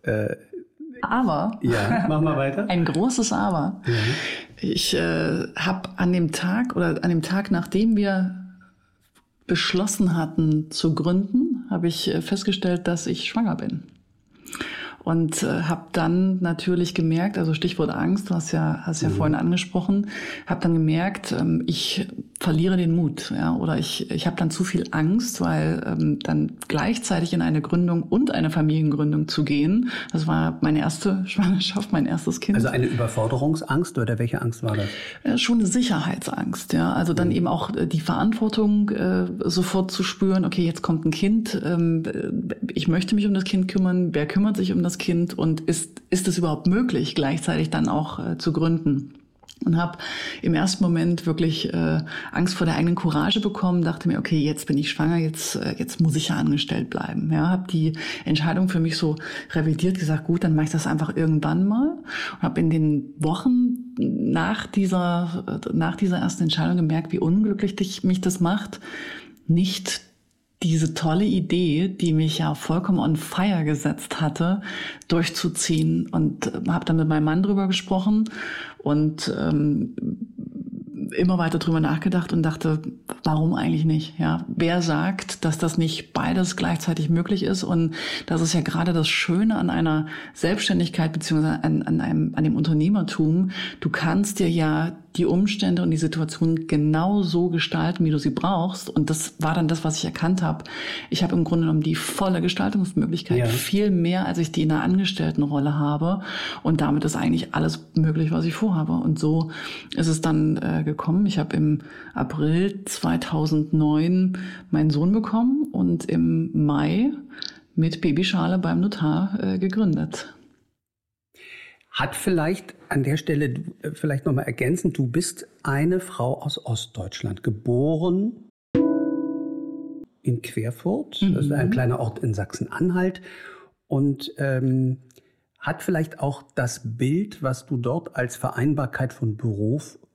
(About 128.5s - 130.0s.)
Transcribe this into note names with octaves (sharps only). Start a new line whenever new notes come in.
C#4 D#4 E4 B4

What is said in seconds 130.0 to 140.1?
in Querfurt, mhm. das ist ein kleiner Ort in Sachsen-Anhalt und ähm, hat vielleicht auch das Bild, was du dort als Vereinbarkeit von Beruf